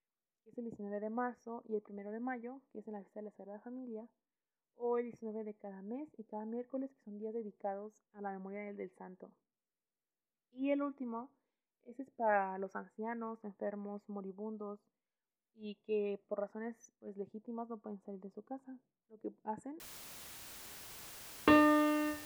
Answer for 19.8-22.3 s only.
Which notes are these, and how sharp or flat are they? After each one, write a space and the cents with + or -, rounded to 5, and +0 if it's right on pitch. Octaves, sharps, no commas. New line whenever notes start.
D4 +40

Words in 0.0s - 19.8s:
es el 19 de marzo y el 1 de mayo, que es en la fiesta de la Sagrada Familia, o el 19 de cada mes y cada miércoles, que son días dedicados a la memoria del, santo. Y el último, ese es para los ancianos, enfermos, moribundos y que por razones pues legítimas no pueden salir de su casa lo que hacen